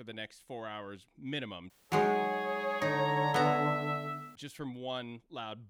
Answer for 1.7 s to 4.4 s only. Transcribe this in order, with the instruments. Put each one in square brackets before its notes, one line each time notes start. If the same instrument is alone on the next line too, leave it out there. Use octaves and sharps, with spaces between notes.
[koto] F#3 G#3 D#4 [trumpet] G#4 [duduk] C#5
[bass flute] D3 [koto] D#4 [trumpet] A#5
[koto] B3 A#5 [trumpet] E5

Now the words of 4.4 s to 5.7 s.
just from one loud